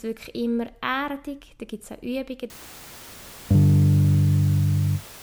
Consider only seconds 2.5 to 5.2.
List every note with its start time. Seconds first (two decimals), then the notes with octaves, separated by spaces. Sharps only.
3.50 G2 D3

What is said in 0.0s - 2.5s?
wirklich immer Erdung, da gibt es auch Übungen,